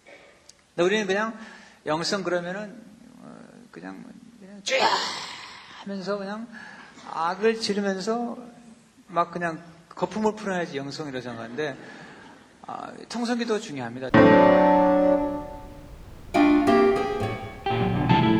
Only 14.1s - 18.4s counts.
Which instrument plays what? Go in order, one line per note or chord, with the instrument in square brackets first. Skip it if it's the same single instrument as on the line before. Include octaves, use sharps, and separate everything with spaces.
[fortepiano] A2 C4 [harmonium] F#3 D4
[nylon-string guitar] A3 D4 F4 D#5 F5 G5
A#3 C4 G4 C5 E5
G#4 C5 G5
A2 C#5
[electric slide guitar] A#2 G4
[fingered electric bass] B1
[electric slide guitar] F#2 D3
[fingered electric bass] F#1 C3 F3 [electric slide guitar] G#3 E4 A5
[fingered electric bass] A#1 A3 [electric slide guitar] E4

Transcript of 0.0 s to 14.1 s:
근데 우리는 그냥 영성 그러면은 어, 그냥 그냥 쭉 하면서 그냥 악을 지르면서 막 그냥 거품을 풀어야지 영성이라고 생각하는데 아, 통성기도 중요합니다.